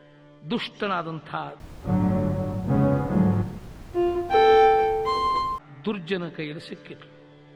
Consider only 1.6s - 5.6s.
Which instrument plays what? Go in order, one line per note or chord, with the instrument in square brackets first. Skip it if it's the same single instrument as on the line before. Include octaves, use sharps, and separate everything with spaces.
[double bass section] G1 A2 D3 F#3
F1 C#3 G#3 B3 C#4
D2 G#2 D3 F3 F#3 G#3
[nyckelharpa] F4
A4 G5
C6